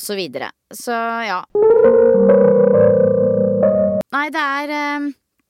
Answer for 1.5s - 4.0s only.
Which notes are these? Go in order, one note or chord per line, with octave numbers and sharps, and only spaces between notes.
G#4
A4
A#4
B4
A#3 A#4 C5
G3
B4 C#5
E3
A2 C5 D5
A#3
G3
G#3 C#5 D#5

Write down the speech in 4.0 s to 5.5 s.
Nei, det er eh,